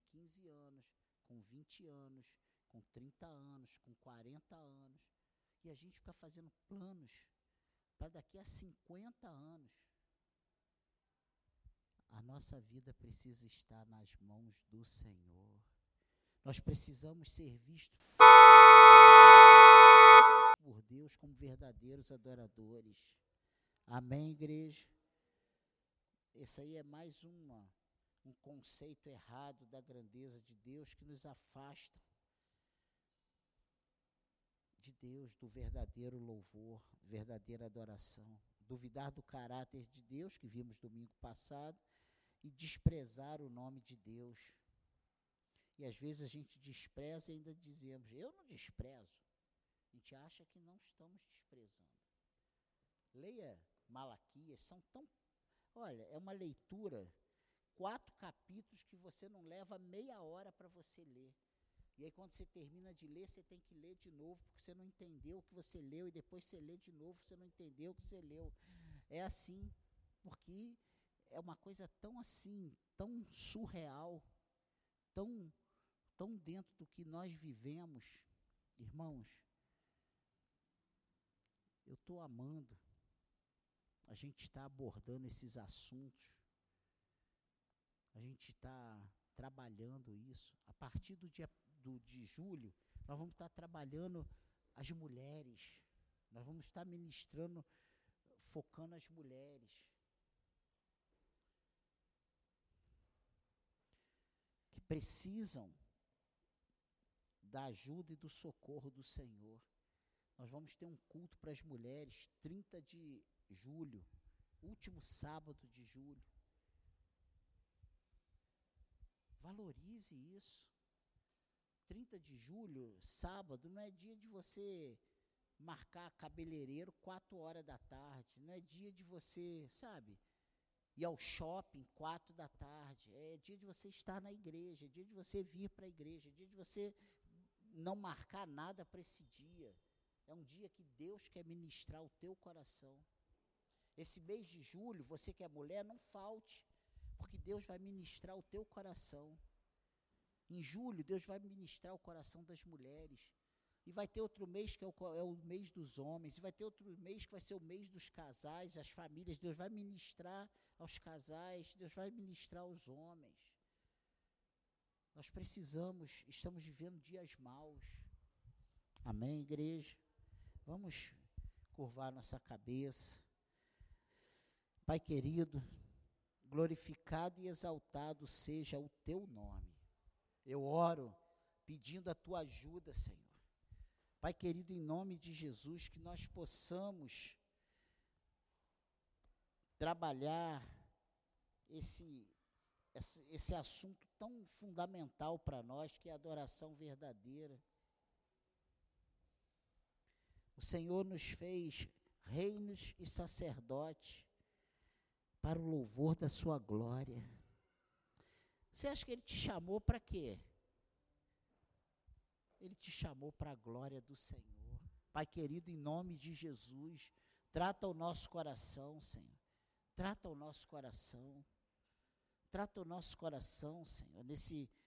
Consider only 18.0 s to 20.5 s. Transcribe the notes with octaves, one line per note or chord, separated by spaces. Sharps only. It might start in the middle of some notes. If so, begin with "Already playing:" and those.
A4 B4 C#6 D#6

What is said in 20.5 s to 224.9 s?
por Deus como verdadeiros adoradores. Amém, igreja? Esse aí é mais uma, um conceito errado da grandeza de Deus que nos afasta de Deus, do verdadeiro louvor, verdadeira adoração. Duvidar do caráter de Deus, que vimos domingo passado, e desprezar o nome de Deus. E às vezes a gente despreza e ainda dizemos, eu não desprezo. A gente acha que não estamos desprezando. Leia Malaquias, são tão. Olha, é uma leitura, quatro capítulos que você não leva meia hora para você ler. E aí, quando você termina de ler, você tem que ler de novo, porque você não entendeu o que você leu, e depois você lê de novo, você não entendeu o que você leu. É assim, porque é uma coisa tão assim, tão surreal, tão, tão dentro do que nós vivemos. Irmãos, eu estou amando a gente está abordando esses assuntos, a gente está trabalhando isso. A partir do dia do, de julho, nós vamos estar trabalhando as mulheres, nós vamos estar ministrando, focando as mulheres. Que precisam da ajuda e do socorro do Senhor. Nós vamos ter um culto para as mulheres, 30 de julho, último sábado de julho. Valorize isso. 30 de julho, sábado, não é dia de você marcar cabeleireiro 4 horas da tarde, não é dia de você, sabe, ir ao shopping 4 da tarde, é dia de você estar na igreja, é dia de você vir para a igreja, é dia de você não marcar nada para esse dia. É um dia que Deus quer ministrar o teu coração. Esse mês de julho, você que é mulher, não falte, porque Deus vai ministrar o teu coração. Em julho, Deus vai ministrar o coração das mulheres. E vai ter outro mês que é o, é o, mês dos homens. E vai ter outro mês que vai ser o mês dos casais, as famílias. Deus vai ministrar aos casais. Deus vai ministrar aos homens. Nós precisamos, estamos vivendo dias maus. Amém, igreja? Vamos curvar nossa cabeça. Pai querido, glorificado e exaltado seja o teu nome. Eu oro pedindo a tua ajuda, Senhor. Pai querido, em nome de Jesus, que nós possamos trabalhar esse, esse, esse assunto tão fundamental para nós, que é a adoração verdadeira. O Senhor nos fez reinos e sacerdotes para o louvor da sua glória. Você acha que ele te chamou para quê? Ele te chamou para a glória do Senhor. Pai querido, em nome de Jesus, trata o nosso coração, Senhor. Trata o nosso coração. Trata o nosso coração, Senhor. Nesse